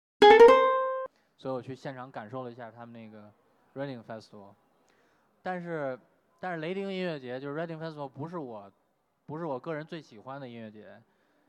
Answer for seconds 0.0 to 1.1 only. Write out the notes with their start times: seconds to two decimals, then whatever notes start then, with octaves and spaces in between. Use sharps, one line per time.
0.22 G#4
0.30 A4
0.40 A#4
0.48 C5